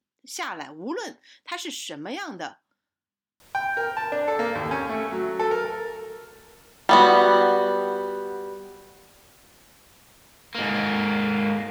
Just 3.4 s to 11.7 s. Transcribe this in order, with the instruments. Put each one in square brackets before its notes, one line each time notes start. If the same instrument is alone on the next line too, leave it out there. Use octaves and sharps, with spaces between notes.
[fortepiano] G5
A#4
A5
D4
A4
A#3
D#2
C#4
A3
F#3
A4
A#4
[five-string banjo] G3 B3 F#4
[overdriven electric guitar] G#2 A#3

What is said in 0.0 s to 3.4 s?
下来，无论它是什么样的，